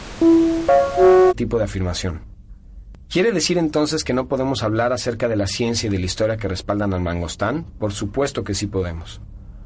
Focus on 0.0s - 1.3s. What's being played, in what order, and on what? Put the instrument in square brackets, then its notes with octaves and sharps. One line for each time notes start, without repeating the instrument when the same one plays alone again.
[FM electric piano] E4
C#5 F5
[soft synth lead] F#4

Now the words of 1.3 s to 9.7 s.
tipo de afirmación. ¿Quiere decir entonces que no podemos hablar acerca de la ciencia y de la historia que respaldan al mangostán? Por supuesto que sí podemos.